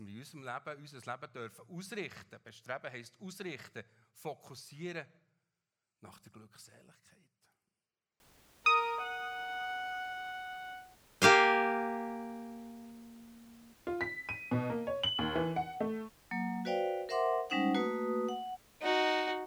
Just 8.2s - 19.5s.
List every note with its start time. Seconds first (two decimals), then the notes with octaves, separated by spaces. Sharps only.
8.66 A#4 D#6
9.03 F#5
11.22 A#3 G4 F5 G#5
13.87 F4
14.01 B6
14.29 D#7
14.51 B2
14.70 A#3
14.87 C#5
15.03 F#7
15.19 D#2
15.35 E3
15.56 F#5
15.80 A3
16.31 F#3 A#3
16.65 F#4 B4 C5 D5 F5 G5
17.09 A#4 C5 E5 F#5 C6 D6
17.50 G3 G#3 C#4 D#4 C5 F#5
17.75 A3 A#3 F#4 B4 D#6
18.29 F#5
18.81 D#4 F#4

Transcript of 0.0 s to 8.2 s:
wir in unserem Leben unser Leben dürfen ausrichten. Bestreben heisst ausrichten, fokussieren nach der Glückseligkeit.